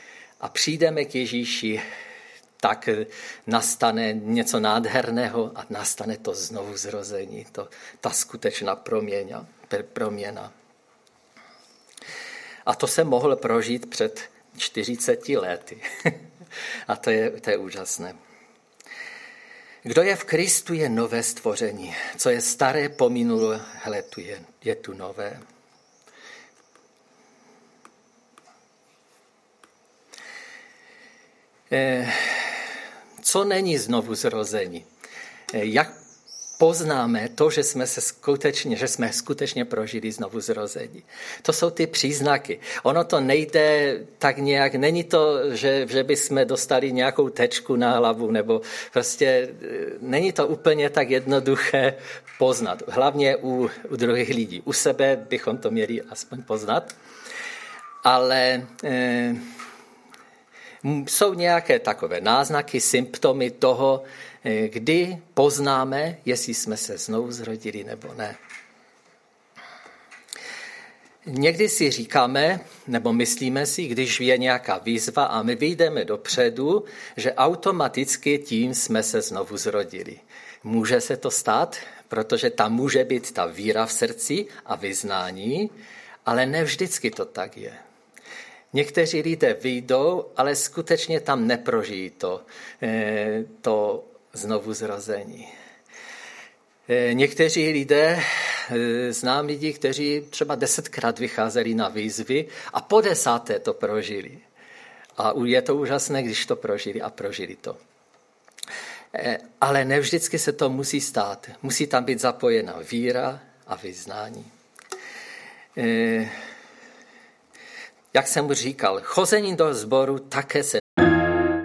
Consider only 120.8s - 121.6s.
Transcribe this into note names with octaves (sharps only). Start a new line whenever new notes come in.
F2 E3 F5 G#6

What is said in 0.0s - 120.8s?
a přijdeme k Ježíši, tak nastane něco nádherného a nastane to znovu zrození, to, ta skutečná proměna, proměna. A to se mohl prožít před 40 lety. A to je, to je úžasné. Kdo je v Kristu, je nové stvoření. Co je staré, pominulo, hele, tu je, je tu nové. Eh, co není znovu zrození? Eh, jak poznáme to, že jsme, se skutečně, že jsme skutečně prožili znovu zrození. To jsou ty příznaky. Ono to nejde tak nějak, není to, že, že bychom dostali nějakou tečku na hlavu, nebo prostě e, není to úplně tak jednoduché poznat. Hlavně u, u druhých lidí. U sebe bychom to měli aspoň poznat. Ale e, jsou nějaké takové náznaky, symptomy toho, Eh, kdy poznáme, jestli jsme se znovu zrodili nebo ne. Někdy si říkáme, nebo myslíme si, když je nějaká výzva a my vyjdeme dopředu, že automaticky tím jsme se znovu zrodili. Může se to stát, protože tam může být ta víra v srdci a vyznání, ale ne vždycky to tak je. Někteří lidé vyjdou, ale skutečně tam neprožijí to, eh, to znovu zrození. Eh, někteří lidé, eh, znám lidi, kteří třeba desetkrát vycházeli na výzvy a po desáté to prožili. A je to úžasné, když to prožili a prožili to. Eh, ale nevždycky se to musí stát. Musí tam být zapojena víra a vyznání. Jak jsem říkal, chození do sboru také se